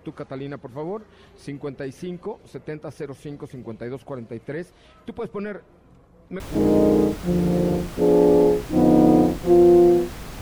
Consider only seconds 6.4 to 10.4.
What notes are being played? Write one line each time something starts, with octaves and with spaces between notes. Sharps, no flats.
F2 D3 G#3 D#4 A#4
D#2 D3 F3
F3 B3 D4 G#4
F2 D3 F3 B3 D#4
F3 B3 F4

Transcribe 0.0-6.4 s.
tú, Catalina, por favor. 55 70 05 52 43. Tú puedes poner, me